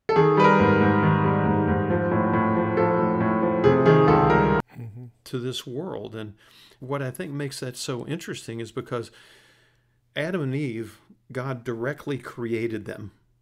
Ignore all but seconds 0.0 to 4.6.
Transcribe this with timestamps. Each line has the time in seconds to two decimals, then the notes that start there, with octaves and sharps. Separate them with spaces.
0.09 A4
0.16 D#3 G#4
0.37 G3 B4
0.44 A#4
0.60 G#2
0.81 G#2
1.03 D#3
1.25 G3
1.46 G#2
1.68 G#2
1.90 F3
2.11 A2
2.33 A2
2.56 F3
2.77 F3 A4
2.99 A2
3.20 A2
3.42 F3
3.64 C3 G#4
3.86 D#3 G#4
4.07 C#2 A4
4.30 G3 A#4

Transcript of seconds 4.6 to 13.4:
mm-hmm. to this world. And what I think makes that so interesting is because Adam and Eve, God directly created them,